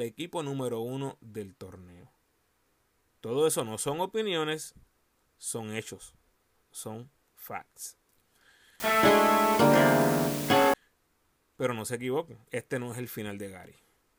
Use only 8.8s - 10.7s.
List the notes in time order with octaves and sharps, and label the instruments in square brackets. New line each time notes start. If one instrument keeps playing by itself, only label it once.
[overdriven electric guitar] A3 A4
[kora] G#3 D4 E4 [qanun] F#4 G#4 C6
[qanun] D3 G3 A#3 [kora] F4
[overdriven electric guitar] E2 [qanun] C5 D5 E5
[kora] B3 F#5 [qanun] C#4 C#5 [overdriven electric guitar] G#4 A5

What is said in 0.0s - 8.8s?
equipo número uno del torneo. Todo eso no son opiniones, son hechos, son facts.